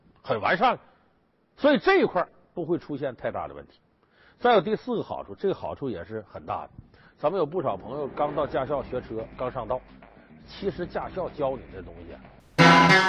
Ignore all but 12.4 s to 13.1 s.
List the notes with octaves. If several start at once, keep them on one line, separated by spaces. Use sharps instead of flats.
E2 E3
F#3